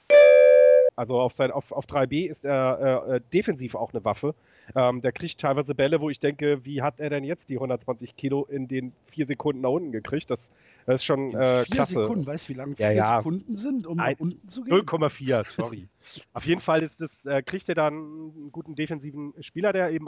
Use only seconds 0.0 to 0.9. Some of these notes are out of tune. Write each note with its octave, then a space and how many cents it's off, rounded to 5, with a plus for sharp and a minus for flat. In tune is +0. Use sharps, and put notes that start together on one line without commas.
B4 +45 D5 -5